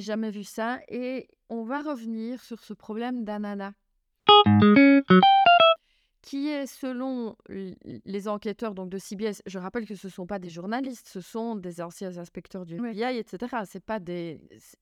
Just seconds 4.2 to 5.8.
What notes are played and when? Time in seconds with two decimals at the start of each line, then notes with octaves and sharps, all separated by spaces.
4.29 G#4
4.46 G#2
4.62 G#3
4.76 C#4
5.10 F#3
5.23 G5
5.46 F5
5.60 E5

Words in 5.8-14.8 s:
qui est, selon les enquêteurs donc de CBS, je rappelle que ce ne sont pas des journalistes, ce sont des anciens inspecteurs du Oui. FBI, etc. Ce n'est pas, des-